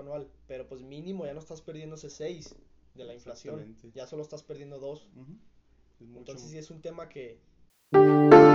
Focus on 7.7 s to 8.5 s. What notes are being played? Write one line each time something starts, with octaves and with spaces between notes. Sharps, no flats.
D3 G4
F4 A4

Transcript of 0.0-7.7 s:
anual, pero pues mínimo ya no estás perdiendo ese 6 de la inflación, ya solo estás perdiendo 2. Ujú. Es mucho- Entonces sí es un tema que